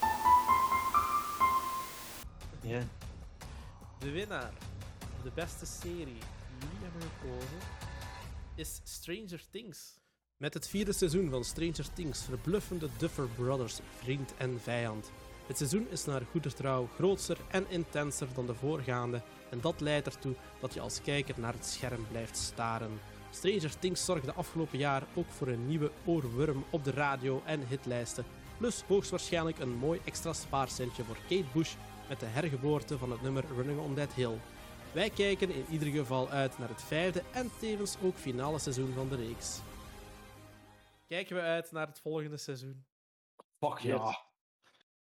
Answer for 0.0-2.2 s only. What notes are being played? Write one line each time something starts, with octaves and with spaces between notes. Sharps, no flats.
A5
B5
C6
C6
D6
C6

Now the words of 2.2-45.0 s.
Ja. De winnaar, de beste serie die jullie hebben gekozen, is Stranger Things. Met het vierde seizoen van Stranger Things verbluffen de Duffer Brothers vriend en vijand. Het seizoen is naar goede trouw grootser en intenser dan de voorgaande en dat leidt ertoe dat je als kijker naar het scherm blijft staren. Stranger Things zorgde afgelopen jaar ook voor een nieuwe oorworm op de radio en hitlijsten, plus hoogstwaarschijnlijk een mooi extra spaarcentje voor Kate Bush met de hergeboorte van het nummer Running on That Hill. Wij kijken in ieder geval uit naar het vijfde en tevens ook finale seizoen van de reeks. Kijken we uit naar het volgende seizoen? Fuck ja.